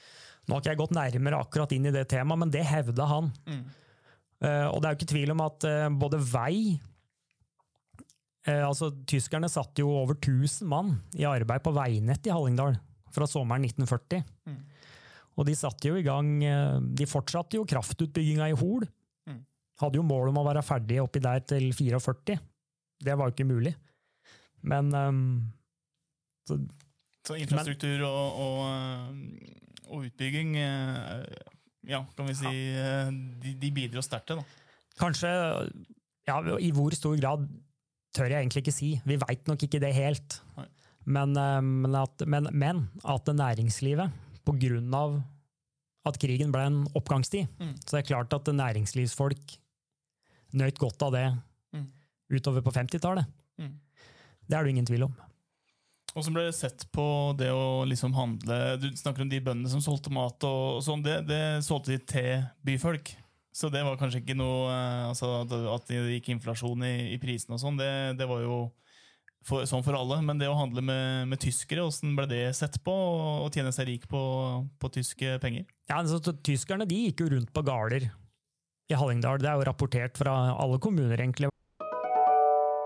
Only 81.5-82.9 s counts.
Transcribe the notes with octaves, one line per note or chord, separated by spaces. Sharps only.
D#5
B4
F#5
A4
D5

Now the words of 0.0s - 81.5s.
Nå har ikke jeg gått nærmere akkurat inn i det temaet, men det hevda han. Mm. Uh, og det er jo ikke tvil om at uh, både vei uh, altså Tyskerne satte jo over 1000 mann i arbeid på veinettet i Hallingdal fra sommeren 1940. Mm. Og de satte jo i gang eh, De fortsatte jo kraftutbygginga i Hol. Mm. Hadde jo mål om å være ferdig oppi der til 44. Det var jo ikke mulig. Men um, så, Så infrastruktur og, og, eh, og utbygging eh, Ja, kan vi si ja. de, de bidro sterkt til, da. Kanskje Ja, i hvor stor grad tør jeg egentlig ikke si. Vi veit nok ikke det helt. Men, men, at, men, men at næringslivet, av at krigen ble en oppgangstid, Mm. så er klart at næringslivsfolk nøt godt av det Mm. utover på 50-tallet. Mm. Det er det ingen tvil om. Så ble det sett på det å liksom handle Du snakker om de bøndene som solgte mat, og sånn, det, det solgte de til byfolk. Så det var kanskje ikke noe eh, altså at det gikk inflasjon i, i prisene og sånn, det, det var jo for, sånn for alle. Men det å handle med, med tyskere, åssen ble det sett på? Å tjene seg rik på, på tyske penger? Ja, altså, tyskerne de gikk jo rundt på gårder i Hallingdal. Det er jo rapportert fra alle kommuner, egentlig.